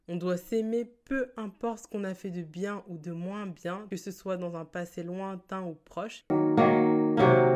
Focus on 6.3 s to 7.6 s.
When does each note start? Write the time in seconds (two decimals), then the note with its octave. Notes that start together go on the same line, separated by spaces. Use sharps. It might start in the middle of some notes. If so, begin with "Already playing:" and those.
Already playing: D#3 F#3 A#3 A#4
6.57 D#3 F#3 A#3
7.17 C3 F#3 A#3